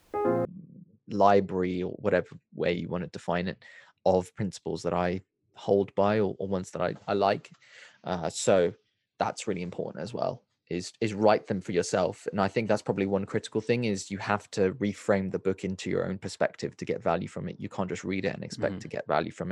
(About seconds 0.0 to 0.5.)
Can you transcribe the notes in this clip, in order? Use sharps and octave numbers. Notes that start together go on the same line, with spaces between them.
G#4
A#2 F3 C4 F4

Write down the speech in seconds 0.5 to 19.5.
library or whatever way you want to define it of principles that i hold by or, or ones that i, I like uh, so that's really important as well is is write them for yourself. And i think that's probably one critical thing is you have to reframe the book into your own perspective to get value from it. You can't just read it and expect mm. to get value from